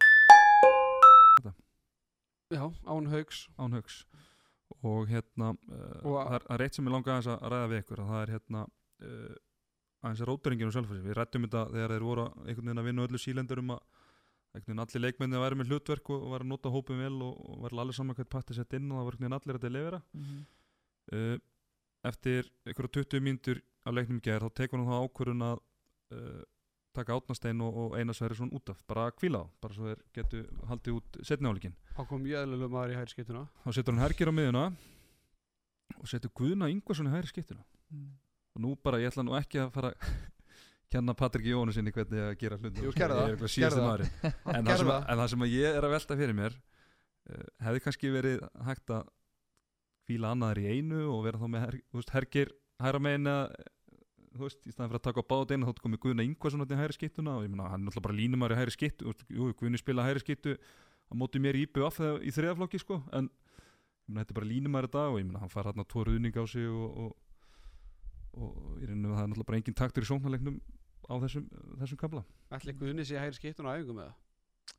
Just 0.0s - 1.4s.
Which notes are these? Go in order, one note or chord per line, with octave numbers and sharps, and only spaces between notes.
A6
G#5
C5
E6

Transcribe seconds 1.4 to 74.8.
þetta. Já, án haugs án haugs og hérna Og- það, er, er eitt sem ég langa aðeins að ræða við ykkur að það er hérna uh, aðeins er róturingin og sjálfhversi við rættum þetta þegar þeir voru einhvern veginn að vinna öllu sílendur um að allir leikmenni að væri með hlutverk og, væri að nota hópum vel og, væri allir saman hvert patti sett inn og það var einhvern veginn allir að delivera Mhm. uh, eftir einhverja 20 mínútur á leiknum gær þá tekur hann þá ákvörun að taka átnastein og, og eina sværi svona út af bara að kvíla á, bara svo þeir getu haldið út setni áleikin þá kom jöðlulega maður í hæri þá setur hann Hergir á miðuna og setur Guðna Ingvarsson í hægri skiptuna Mm. og nú bara, ég ætla nú ekki að fara að kenna Patrik Jónu sinni hvernig að gera hluti Jú, gerðu það, Ég er eitthvað síðasti gerðu það. en, það sem, það. en það sem að ég er að velta fyrir mér uh, hefði kannski verið hægt að fíla annaðar í einu og vera þá með her, Hergir hæra megin að þú veist, í staðan fyrir að taka á báðeina þá komið Guðna Ingvarsson út í hægri skiptuna og ég meina, hann er náttúrulega bara línumar í hægri jú, Guðni spila hægri skiptu á móti mér í eða í þriðaflokki sko, en ég meina, þetta er bara línumar í dag og ég meina, hann fær hérna tvo ruðning á sig og, og, og ég reynum að það er náttúrulega bara engin taktur í sóknarleiknum á þessum, þessum kabla Ætli Guðni sé hæri skiptun á æfingum með það